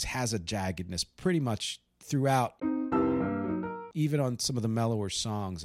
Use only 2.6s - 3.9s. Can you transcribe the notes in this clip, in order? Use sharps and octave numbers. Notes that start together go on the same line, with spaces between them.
C4 D#4
F1 C2 C3 G4 A5 E6
G2 A#3
F#3 D#4
A#4